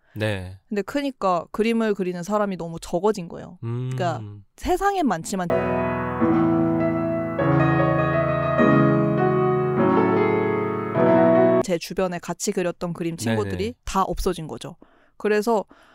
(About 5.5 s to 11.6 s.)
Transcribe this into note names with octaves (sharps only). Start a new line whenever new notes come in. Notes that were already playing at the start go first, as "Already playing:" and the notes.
Already playing: E2 B2 F#3 B3 B4 C#5 D#5 E5
A2 E3 B3
E5
E2 C#3 E3 C#5
D#5
C#5
D#5
E5
D#5
D#5
C#3 E3 G#3 C#4 D#5
F#4
A2 F#3 C#4
A4
G#4
B2 F#3 B3 E4
E4
F#4
F#4